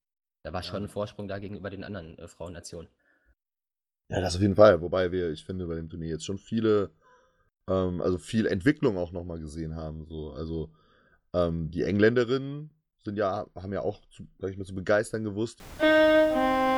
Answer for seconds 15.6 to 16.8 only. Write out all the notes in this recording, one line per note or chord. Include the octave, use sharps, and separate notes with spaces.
D#4
C4